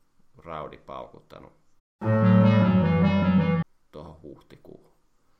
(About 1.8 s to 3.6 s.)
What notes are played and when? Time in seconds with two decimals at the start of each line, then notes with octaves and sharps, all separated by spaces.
2.01 A2
2.22 F#3
2.42 G3
2.62 F#2 F#3
2.82 E3
3.02 G3
3.22 F#3
3.38 E3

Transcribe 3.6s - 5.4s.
tuohon huhtikuuhun.